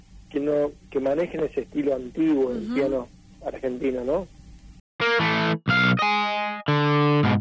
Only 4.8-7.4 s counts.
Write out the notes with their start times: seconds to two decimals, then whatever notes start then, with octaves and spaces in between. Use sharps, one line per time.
5.01 A#3
5.20 E3 A3
5.68 B1 F5
5.99 D#5 G#5
6.68 D3
7.23 G#2 B2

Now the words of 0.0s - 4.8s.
que no que manejen ese estilo antiguo del Ujú. piano argentino, ¿no?